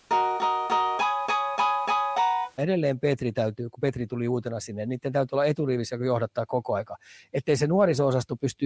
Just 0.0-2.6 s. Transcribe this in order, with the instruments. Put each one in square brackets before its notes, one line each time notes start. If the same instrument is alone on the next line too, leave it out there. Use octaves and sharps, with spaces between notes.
[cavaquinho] F#4 A#4 D#5
F#4 A#4 D#5
F#4 A#4 D#5
C#5 G#5 B5 D#6
C#5 G#5 B5 D#6
C#5 G#5 B5 D#6
C#5 G#5 B5 D#6
B4 F#5 A#5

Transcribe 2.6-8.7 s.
edelleen Petri täytyy, kun Petri tuli uutena sinne, niiden täytyy olla eturivissä, kun johdattaa koko aika. Ettei se nuoriso-osasto pysty